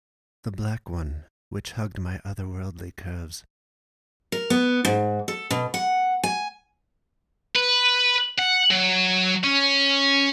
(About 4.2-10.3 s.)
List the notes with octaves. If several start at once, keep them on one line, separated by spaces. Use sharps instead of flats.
A#4
B3
G#2
A4
B2
F#5
G#5
B4
F#5
F#3
C#4